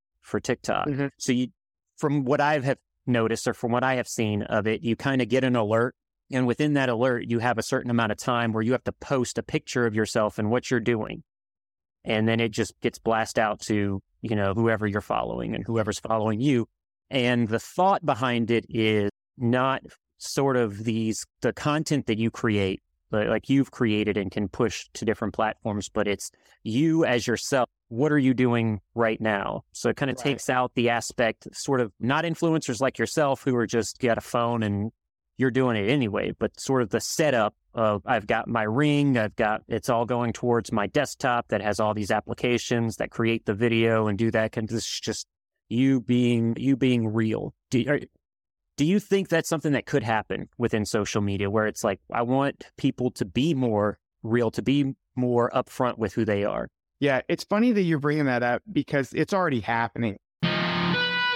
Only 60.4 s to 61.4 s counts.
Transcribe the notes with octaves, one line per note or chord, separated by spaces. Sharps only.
F3 D#4
B4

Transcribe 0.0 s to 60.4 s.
for TikTok. Mm-hmm. So you, from what I have noticed or from what I have seen of it, you kind of get an alert, and within that alert, you have a certain amount of time where you have to post a picture of yourself and what you're doing, and then it just gets blasted out to you know, whoever you're following and whoever's following you. And the thought behind it is not sort of these, the content that you create, like you've created and can push to different platforms, but it's you as yourself. What are you doing right now? So it kind of right. takes out the aspect, sort of not influencers like yourself who are just got a phone and you're doing it anyway, but sort of the setup of I've got my ring, I've got it's all going towards my desktop that has all these applications that create the video and do that. And this is just you being you being real. Do, are, do you think that's something that could happen within social media where it's like I want people to be more real, to be more upfront with who they are? Yeah, it's funny that you're bringing that up because it's already happening.